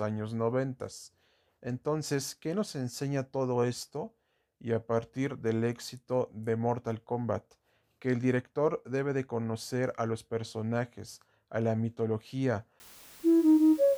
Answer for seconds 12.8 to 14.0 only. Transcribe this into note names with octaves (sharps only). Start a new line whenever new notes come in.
E4
D#4
D#4
C#5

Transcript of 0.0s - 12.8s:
años noventas. Entonces, ¿qué nos enseña todo esto? Y a partir del éxito de Mortal Kombat, que el director debe de conocer a los personajes, a la mitología,